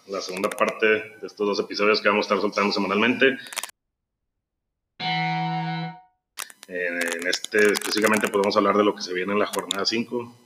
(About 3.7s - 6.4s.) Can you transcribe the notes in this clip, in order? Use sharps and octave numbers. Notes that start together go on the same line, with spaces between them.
E3 F#5 A#5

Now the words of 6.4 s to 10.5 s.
Eh, en este específicamente podemos hablar de lo que se viene en la jornada 5,